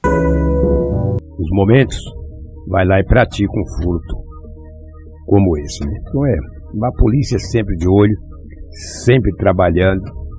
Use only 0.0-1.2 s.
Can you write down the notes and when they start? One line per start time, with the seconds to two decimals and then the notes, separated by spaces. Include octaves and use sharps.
0.04 C#2 E3 G#3 C#4 B4
0.62 B1 F3 G#3
0.92 G2 B2